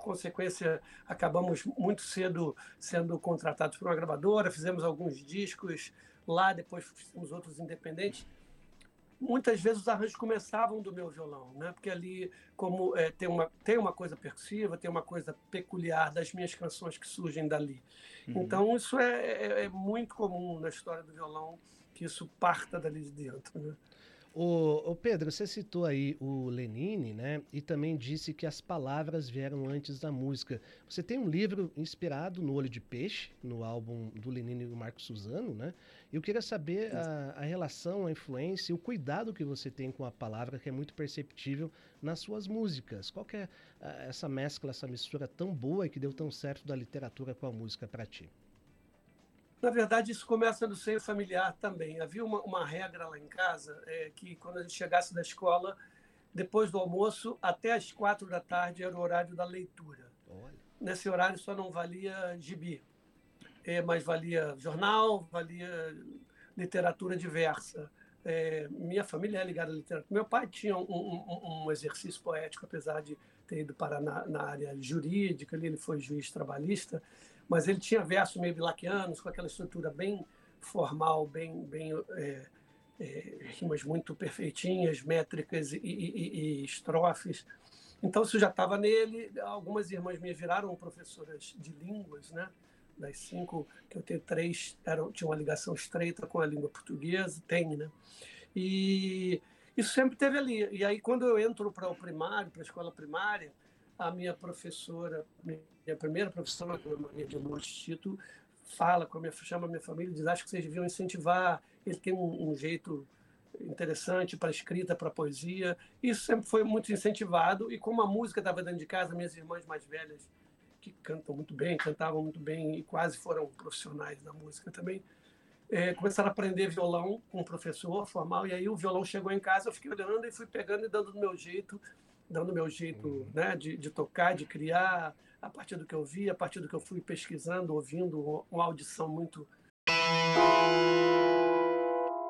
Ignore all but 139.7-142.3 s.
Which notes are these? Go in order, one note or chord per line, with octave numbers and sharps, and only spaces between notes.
B4 E5
E4 F4 G#4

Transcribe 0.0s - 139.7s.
consequência, acabamos muito cedo sendo contratados por uma gravadora, fizemos alguns discos lá, depois fizemos outros independentes muitas vezes os arranjos começavam do meu violão, né? Porque ali, como é, tem, uma, tem uma coisa percussiva, tem uma coisa peculiar das minhas canções que surgem dali. Uhum. Então, isso é, é, é, muito comum na história do violão, que isso parta dali de dentro, né? O, o, Pedro, você citou aí o Lenine, né? E também disse que as palavras vieram antes da música. Você tem um livro inspirado no Olho de Peixe, no álbum do Lenine e do Marco Suzano, né? Eu queria saber a, a, relação, a influência e o cuidado que você tem com a palavra, que é muito perceptível nas suas músicas. Qual que é a, essa mescla, essa mistura tão boa que deu tão certo da literatura com a música para ti? Na verdade, isso começa no seio familiar também. Havia uma, uma regra lá em casa é, que, quando a gente chegasse da escola, depois do almoço, até as quatro da tarde era o horário da leitura. Olha. Nesse horário só não valia gibi, é, mas valia jornal, valia literatura diversa. É, minha família é ligada à literatura. Meu pai tinha um, um, um exercício poético, apesar de ter ido para na, na área jurídica, ele foi juiz trabalhista mas ele tinha versos meio bilaquianos, com aquela estrutura bem formal, bem, bem é, é, rimas muito perfeitinhas, métricas e, e, e estrofes. Então, isso já estava nele. Algumas irmãs me viraram professoras de línguas, né? Das cinco, que eu tenho três, eram, tinha uma ligação estreita com a língua portuguesa, tem, né? E isso sempre teve ali. E aí, quando eu entro para o primário, para a escola primária, a minha professora, minha primeira professora, a Maria de Lourdes Tito, fala com a minha, chama a minha família e diz: acho que vocês deviam incentivar. Ele tem um, um jeito interessante para escrita, para poesia. Isso sempre foi muito incentivado. E como a música estava dentro de casa, minhas irmãs mais velhas, que cantam muito bem, cantavam muito bem e quase foram profissionais da música também, é, começaram a aprender violão com um professor formal. E aí o violão chegou em casa, eu fiquei olhando e fui pegando e dando do meu jeito dando meu jeito uhum. né, de, de tocar, de criar, a partir do que eu vi, a partir do que eu fui pesquisando, ouvindo, uma audição muito